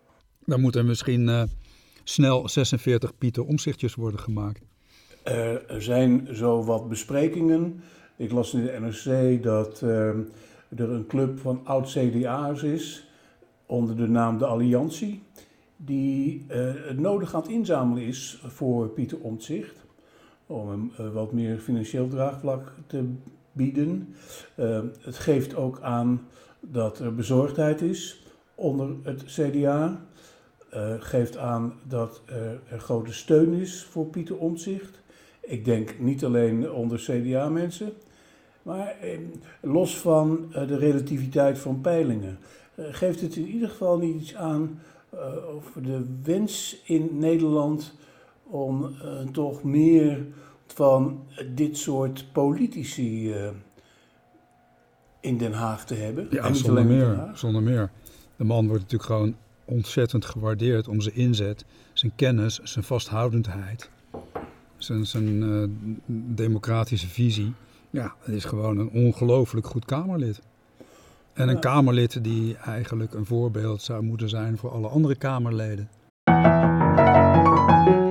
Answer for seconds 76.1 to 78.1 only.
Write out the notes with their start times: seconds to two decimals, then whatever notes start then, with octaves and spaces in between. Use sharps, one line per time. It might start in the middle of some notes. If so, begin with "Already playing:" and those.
76.27 E2 F#5
76.44 E2 E5
76.63 E2
76.80 F#1
76.97 F#1 E5
77.07 F#5
77.14 F#1 E5
77.34 E3 G#5
77.46 C#6
77.52 F#1 B5
77.68 E2 G#5
77.87 F#3